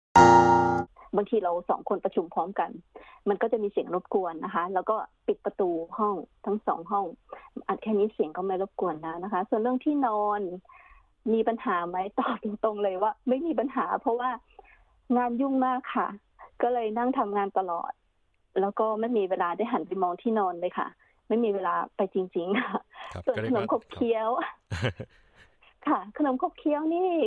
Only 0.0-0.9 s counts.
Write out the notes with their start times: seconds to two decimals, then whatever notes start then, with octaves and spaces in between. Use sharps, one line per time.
0.16 F2 A#2 A#5